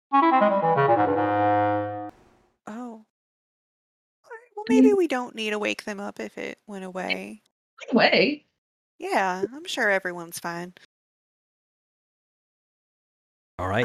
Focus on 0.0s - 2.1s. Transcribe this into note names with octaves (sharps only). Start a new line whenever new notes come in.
C#4
E4
C4
G#3
G3
E3
C#3
A#2
G#2
G2
G#2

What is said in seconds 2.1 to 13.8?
Oh. Alright, Well, maybe we don't need to wake them up if it went away. Anyway, Yeah, I'm sure everyone's fine. All right.